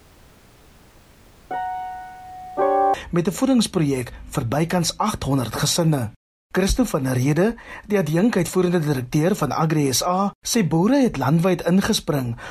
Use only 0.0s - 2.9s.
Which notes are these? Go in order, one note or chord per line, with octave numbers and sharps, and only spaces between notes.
F#5 A#5
D4 G4 C5 C#5